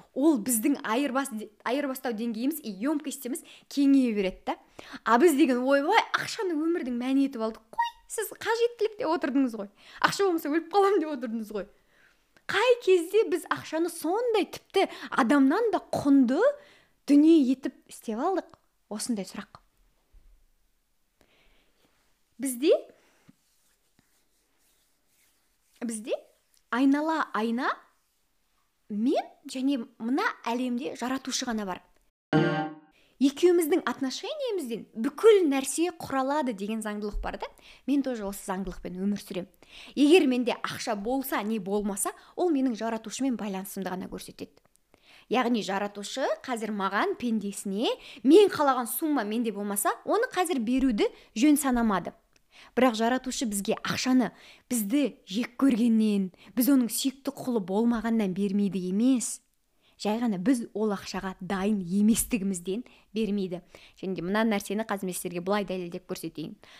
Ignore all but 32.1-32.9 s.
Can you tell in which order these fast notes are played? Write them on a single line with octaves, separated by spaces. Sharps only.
D#3 F3 D4